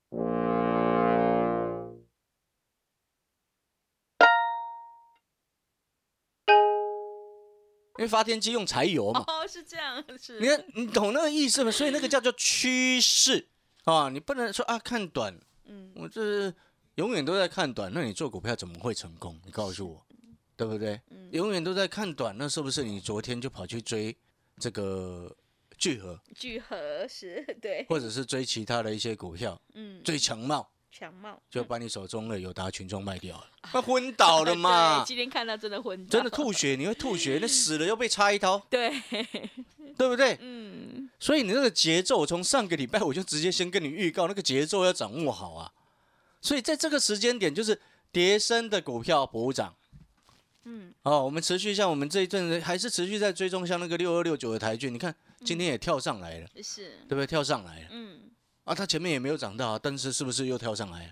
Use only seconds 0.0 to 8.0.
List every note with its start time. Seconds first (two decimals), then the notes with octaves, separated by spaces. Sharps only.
0.13 A#1 A#2
4.21 F5 A#5
6.48 G#4 D#5 G#5 G6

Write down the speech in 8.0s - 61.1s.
因为发电机用柴油嘛。哦，是这样，是。你看，你懂那个意思吗？所以那个叫做趋势啊，你不能说啊看短，嗯我这是永远都在看短，那你做股票怎么会成功？你告诉我，对不对？嗯永远都在看短，那是不是你昨天就跑去追这个聚合，聚合是 对，或者是追其他的一些股票，嗯，追强茂，强茂就把你手中的友达群众卖掉了，那昏倒了嘛。对，？今天看到真的昏倒，真的吐血，你会吐血， 那死了又被插一刀，对，对不对？嗯，所以你那个节奏，从上个礼拜我就直接先跟你预告，那个节奏要掌握好啊。所以在这个时间点，就是跌升的股票补涨。嗯，哦，我们持续像我们这一阵子还是持续在追踪像那个六二六九的台剧，你看今天也跳上来了，是，对不对？跳上来了嗯，啊，它前面也没有涨到啊，但是是不是又跳上来了？